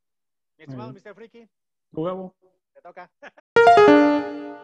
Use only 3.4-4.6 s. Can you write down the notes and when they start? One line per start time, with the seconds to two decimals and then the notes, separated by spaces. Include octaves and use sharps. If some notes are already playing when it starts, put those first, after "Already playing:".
3.56 A#4
3.67 F5
3.77 G#4
3.88 D4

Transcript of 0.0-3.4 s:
Mi estimado Mr. Freaky. Toca.